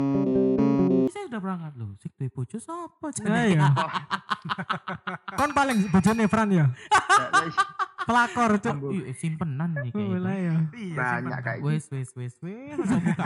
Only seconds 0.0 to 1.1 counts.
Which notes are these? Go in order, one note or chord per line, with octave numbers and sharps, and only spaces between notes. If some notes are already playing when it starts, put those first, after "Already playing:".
Already playing: C#3
G3
C3
G3
C#3 A3
F#3
C3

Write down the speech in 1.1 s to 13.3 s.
saya udah berangkat loh sik duwe bojo sapa Nah, iya. Kon paling bojone Fran ya. Pelakor cuk. Iya, simpenan nih Oh, lah kayaknya ya. Iya, banyak kayak gitu. wes wes wes wes langsung buka